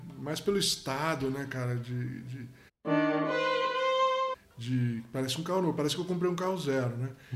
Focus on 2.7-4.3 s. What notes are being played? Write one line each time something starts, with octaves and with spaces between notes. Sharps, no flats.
D#3 D4
B4 C5
C5